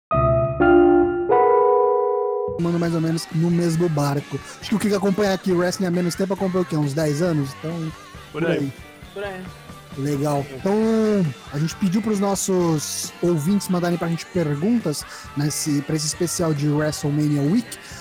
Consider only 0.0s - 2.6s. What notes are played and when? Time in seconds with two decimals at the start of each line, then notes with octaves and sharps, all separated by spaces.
0.11 C#2 B2 E5 D#6
0.59 C2 D4 F4 G5 F6
1.29 G#4 A#4 B4 F#5 B5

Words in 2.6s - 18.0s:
mundo mais ou menos no mesmo barco. Acho que o que acompanha aqui o Wrestling há menos tempo acompanha o quê? Uns 10 anos? Então. Por aí. Por aí. Legal. Então, a gente pediu para os nossos ouvintes mandarem para a gente perguntas nesse, para esse especial de WrestleMania Week